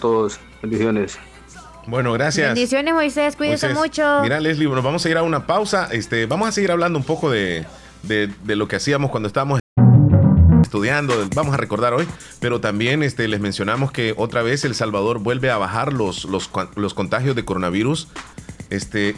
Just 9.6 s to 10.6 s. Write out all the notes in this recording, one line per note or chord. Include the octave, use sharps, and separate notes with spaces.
B2 F#3 G3 A#3
A2 D3
A1 G2 F3 C#4
C3 D#3 G3
E2
E3 A#3